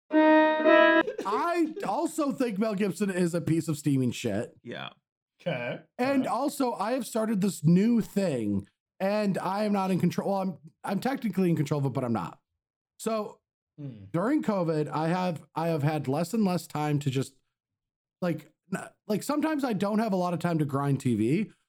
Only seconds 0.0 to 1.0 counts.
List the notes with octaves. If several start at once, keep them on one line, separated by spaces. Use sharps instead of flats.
D#4
E4 D#5